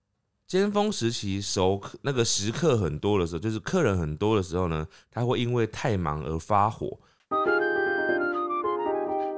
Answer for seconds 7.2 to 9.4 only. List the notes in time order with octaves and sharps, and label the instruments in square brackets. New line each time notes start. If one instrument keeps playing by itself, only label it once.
[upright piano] D#4 G4 [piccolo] D#6
[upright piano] F4 G#4 [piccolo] F6
[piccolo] G6
[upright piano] G4
F4
D#4
D4 F4
[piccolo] F6
D#6
D6
[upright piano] F4 G#4 [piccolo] C6
[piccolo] A#5
[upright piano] D#4 G4
[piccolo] G#5
[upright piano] D#4 G4 [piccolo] G5